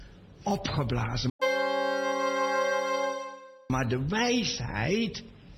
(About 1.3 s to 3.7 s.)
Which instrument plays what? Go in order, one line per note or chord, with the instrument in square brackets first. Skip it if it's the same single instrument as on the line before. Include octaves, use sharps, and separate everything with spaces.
[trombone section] G3 C#4 [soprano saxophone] C5